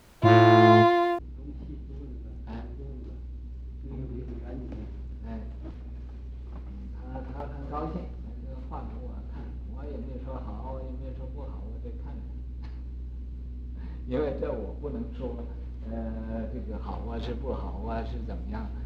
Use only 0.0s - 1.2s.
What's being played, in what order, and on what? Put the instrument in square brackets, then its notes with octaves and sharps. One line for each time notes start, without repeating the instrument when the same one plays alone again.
[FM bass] A2 [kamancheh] F4